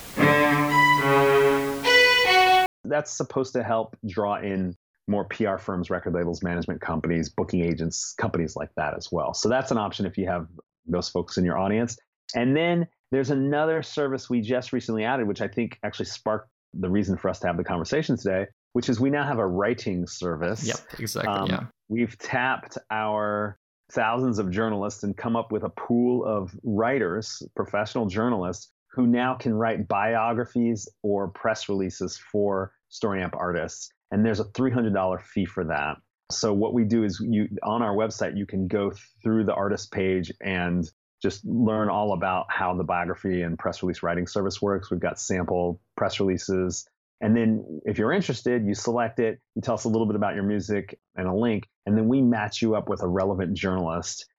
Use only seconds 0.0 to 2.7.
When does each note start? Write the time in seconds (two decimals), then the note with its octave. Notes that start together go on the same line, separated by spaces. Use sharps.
0.17 D3
0.72 B5
1.03 C#3
1.86 B4
2.28 F#4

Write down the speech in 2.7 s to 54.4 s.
that's supposed to help draw in more pr firms record labels management companies booking agents companies like that as well so that's an option if you have those folks in your audience and then there's another service we just recently added which i think actually sparked the reason for us to have the conversation today which is we now have a writing service yep exactly um, yeah we've tapped our thousands of journalists and come up with a pool of writers, professional journalists, who now can write biographies or press releases for StoryAmp artists. And there's a $300 fee for that. So what we do is you on our website you can go through the artist page and just learn all about how the biography and press release writing service works. We've got sample press releases, and then if you're interested, you select it, you tell us a little bit about your music and a link, and then we match you up with a relevant journalist.